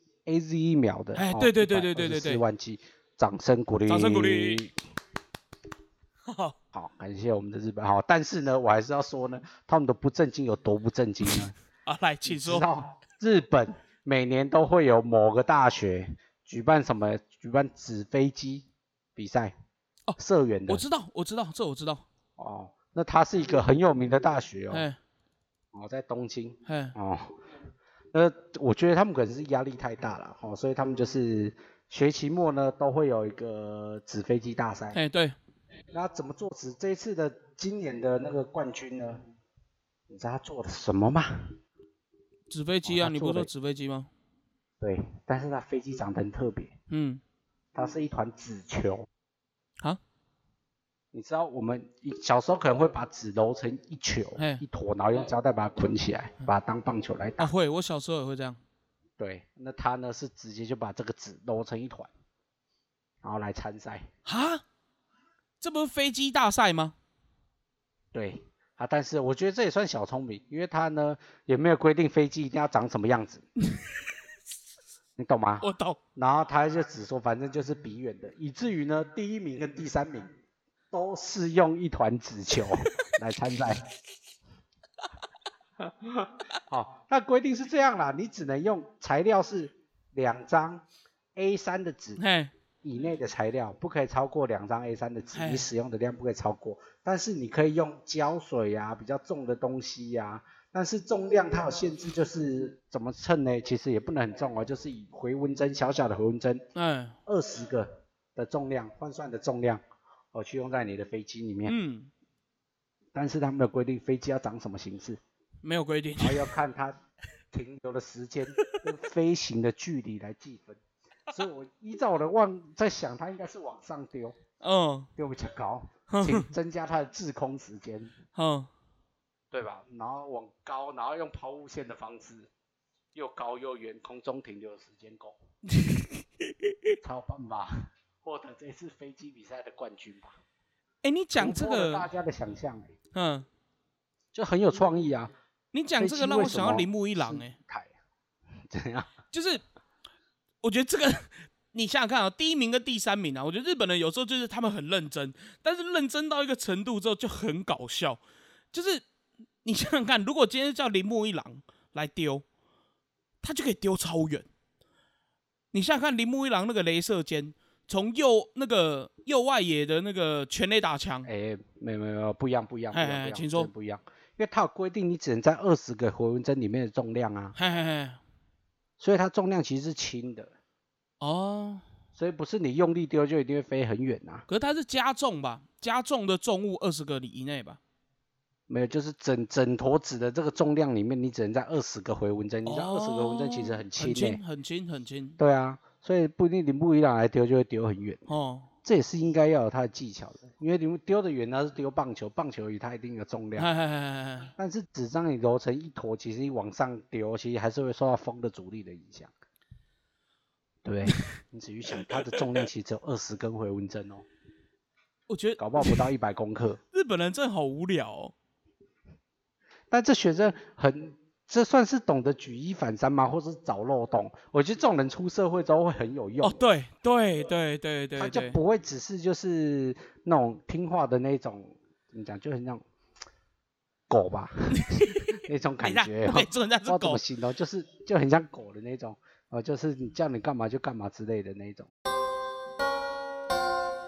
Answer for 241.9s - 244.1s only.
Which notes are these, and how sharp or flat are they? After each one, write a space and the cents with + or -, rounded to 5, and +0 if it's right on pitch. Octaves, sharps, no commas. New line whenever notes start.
G4 +0 C5 -5
C#4 +0 A#4 +35
F4 +25 C5 +15 G5 -35